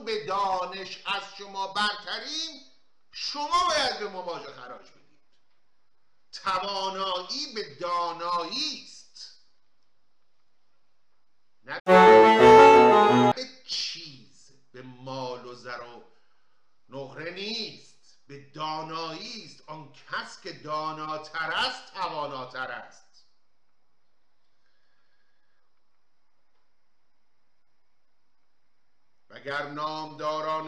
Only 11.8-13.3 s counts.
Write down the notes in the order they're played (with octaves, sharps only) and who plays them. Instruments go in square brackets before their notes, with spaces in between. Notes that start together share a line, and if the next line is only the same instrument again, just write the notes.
[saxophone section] F#3 [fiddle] A4
[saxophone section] A2
A3
[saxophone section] B2 [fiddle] A4
[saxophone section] C#4
B2
[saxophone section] G#3 [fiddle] G#4
[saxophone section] B2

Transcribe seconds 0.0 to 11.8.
به دانش از شما برتریم شما باید به ما باج خراج بدید. توانایی به دانایی است. نه